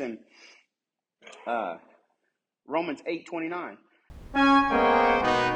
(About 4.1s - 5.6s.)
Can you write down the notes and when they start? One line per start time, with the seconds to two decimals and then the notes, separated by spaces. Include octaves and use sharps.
4.34 C#4 G#5
4.70 G#3 A#3 B3 C5 C#5 G5
5.22 B2 B3 D#4